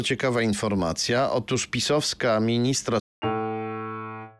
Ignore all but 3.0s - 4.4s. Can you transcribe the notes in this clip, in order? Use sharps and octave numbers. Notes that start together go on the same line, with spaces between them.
A2 F7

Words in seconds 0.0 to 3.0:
ciekawa informacja. Otóż pisowska ministra